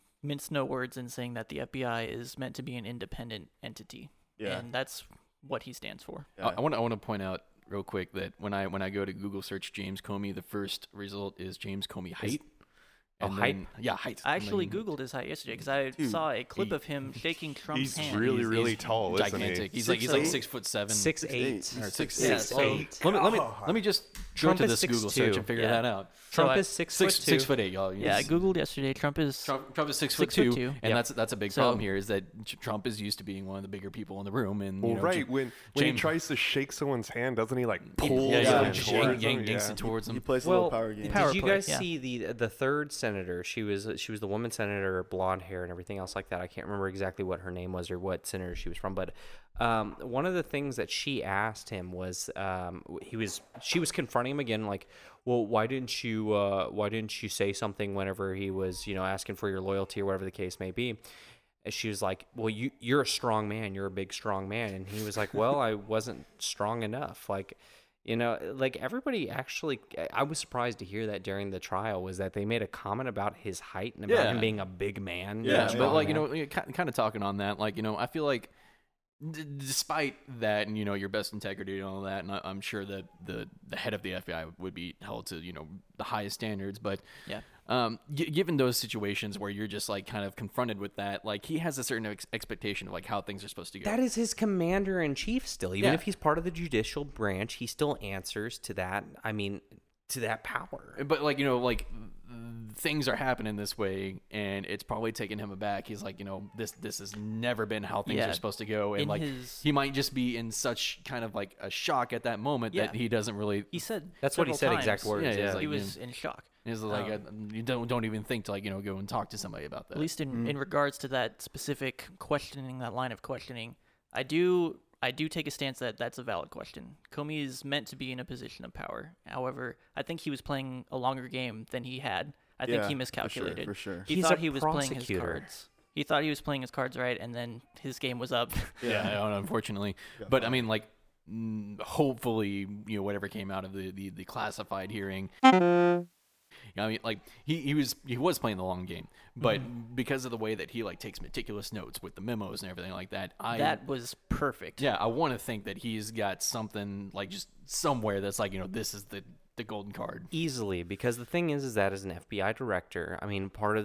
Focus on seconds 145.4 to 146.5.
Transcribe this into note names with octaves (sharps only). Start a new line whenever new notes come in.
C4
F#3
F3